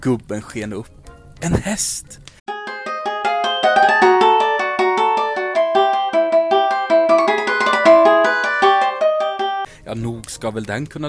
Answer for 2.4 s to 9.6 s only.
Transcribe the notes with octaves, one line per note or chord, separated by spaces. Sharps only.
G#4
C5
D#5
G#4
G#4 F5
C5
D#5 F#5
G5
G#4
A5
F#4 A#5
A4
D5
F#4
F#4 A#5
A4
D5
F#4
E4 C6
G4
C5
E4
E4
G4
C5
E4
E4 D6
C#6
G#4 B5
B5
B4 C6
C6
D5
B5
E4 C6
G#4
B4
D5
G4 C#6
C5
D#5
G4
G4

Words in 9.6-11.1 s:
Ja, nog ska väl den kunna